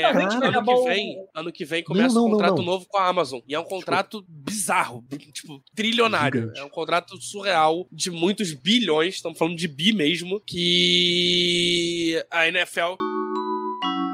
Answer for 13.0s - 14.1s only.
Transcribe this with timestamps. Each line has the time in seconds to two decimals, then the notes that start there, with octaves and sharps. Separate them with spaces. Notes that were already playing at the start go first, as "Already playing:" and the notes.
Already playing: A3 D#4 F#4 C#6
13.36 B5
13.82 F#3 C#4 E4 C#6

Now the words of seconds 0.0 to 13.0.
É, ano, que vem, ano que vem começa não, não, um contrato não, novo com a Amazon. E é um contrato tipo, bizarro, tipo, trilionário. Gigante. É um contrato surreal de muitos bilhões, estamos falando de bi mesmo, que a NFL